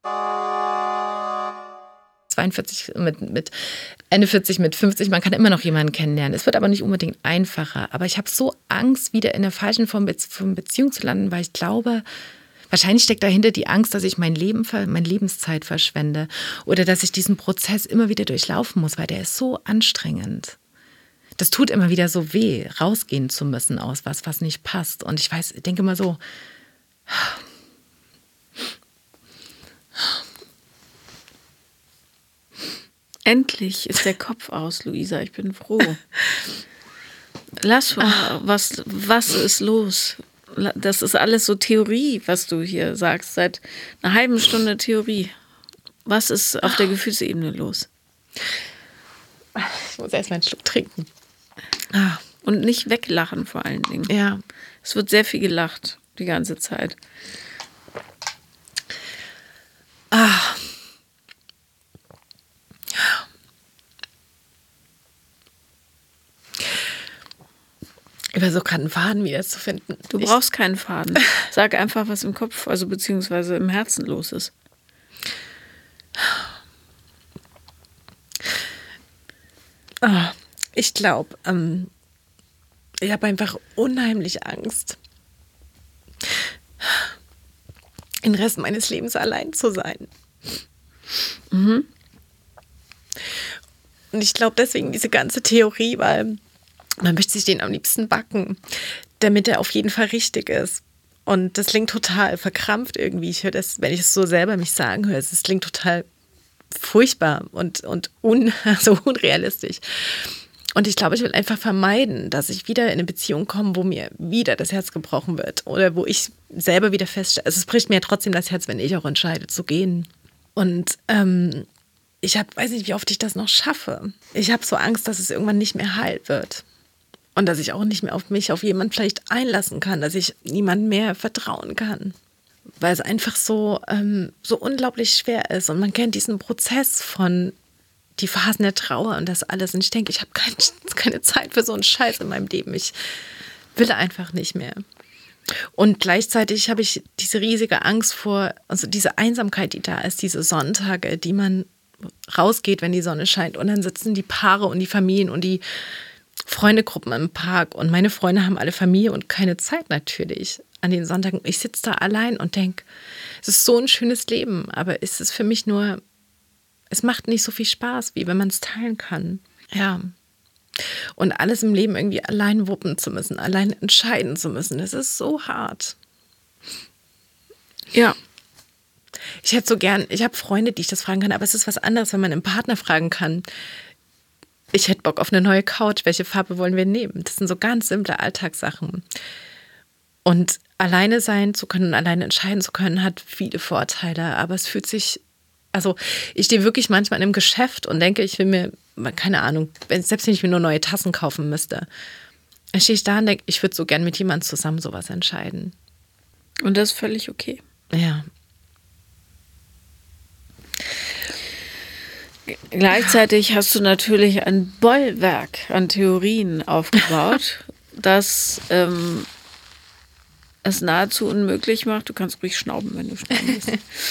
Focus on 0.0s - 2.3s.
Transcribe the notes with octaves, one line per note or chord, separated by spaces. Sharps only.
G#3 F#4 G#4 D5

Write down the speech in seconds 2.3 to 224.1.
42, mit, mit Ende 40, mit 50, man kann immer noch jemanden kennenlernen. Es wird aber nicht unbedingt einfacher. Aber ich habe so Angst, wieder in der falschen Form von Beziehung zu landen, weil ich glaube, Wahrscheinlich steckt dahinter die Angst, dass ich mein Leben, meine Lebenszeit verschwende oder dass ich diesen Prozess immer wieder durchlaufen muss, weil der ist so anstrengend das tut immer wieder so weh, rausgehen zu müssen aus was, was nicht passt. Und ich weiß, denke immer so, Endlich ist der Kopf aus, Luisa. Ich bin froh. Lass mal, was, was ist los? Das ist alles so Theorie, was du hier sagst. Seit einer halben Stunde Theorie. Was ist auf der Gefühlsebene los? Ich muss erst mal einen Schluck trinken. Ah, und nicht weglachen vor allen Dingen. Ja. Es wird sehr viel gelacht die ganze Zeit. Ah. Ich versuche gerade einen Faden wiederzufinden. Du brauchst ich keinen Faden. Sag einfach, was im Kopf, also beziehungsweise im Herzen los ist. Ah. Ich glaube, ähm, ich habe einfach unheimlich Angst, den Rest meines Lebens allein zu sein. Mhm. Und ich glaube deswegen diese ganze Theorie, weil man möchte sich den am liebsten backen, damit er auf jeden Fall richtig ist. Und das klingt total verkrampft irgendwie. Ich höre das, wenn ich es so selber mich sagen höre, es klingt total furchtbar und, und un, also unrealistisch. Und ich glaube, ich will einfach vermeiden, dass ich wieder in eine Beziehung komme, wo mir wieder das Herz gebrochen wird oder wo ich selber wieder feststelle, also es bricht mir trotzdem das Herz, wenn ich auch entscheide zu gehen. Und ähm, ich hab, weiß nicht, wie oft ich das noch schaffe. Ich habe so Angst, dass es irgendwann nicht mehr heil wird. Und dass ich auch nicht mehr auf mich, auf jemanden vielleicht einlassen kann, dass ich niemand mehr vertrauen kann. Weil es einfach so, ähm, so unglaublich schwer ist. Und man kennt diesen Prozess von die Phasen der Trauer und das alles. Und ich denke, ich habe kein, keine Zeit für so einen Scheiß in meinem Leben. Ich will einfach nicht mehr. Und gleichzeitig habe ich diese riesige Angst vor, also diese Einsamkeit, die da ist, diese Sonntage, die man rausgeht, wenn die Sonne scheint. Und dann sitzen die Paare und die Familien und die Freundegruppen im Park und meine Freunde haben alle Familie und keine Zeit natürlich an den Sonntagen. Ich sitze da allein und denke, es ist so ein schönes Leben, aber ist es für mich nur, es macht nicht so viel Spaß, wie wenn man es teilen kann. Ja. Und alles im Leben irgendwie allein wuppen zu müssen, allein entscheiden zu müssen, das ist so hart. Ja. Ich hätte so gern, ich habe Freunde, die ich das fragen kann, aber es ist was anderes, wenn man einen Partner fragen kann ich hätte Bock auf eine neue Couch, welche Farbe wollen wir nehmen? Das sind so ganz simple Alltagssachen. Und alleine sein zu können, alleine entscheiden zu können, hat viele Vorteile, aber es fühlt sich, also ich stehe wirklich manchmal in einem Geschäft und denke, ich will mir, keine Ahnung, selbst wenn ich mir nur neue Tassen kaufen müsste, dann stehe ich da und denke, ich würde so gern mit jemandem zusammen sowas entscheiden. Und das ist völlig okay. Ja, Gleichzeitig hast du natürlich ein Bollwerk an Theorien aufgebaut, das ähm, es nahezu unmöglich macht. Du kannst ruhig schnauben, wenn du schnauben willst.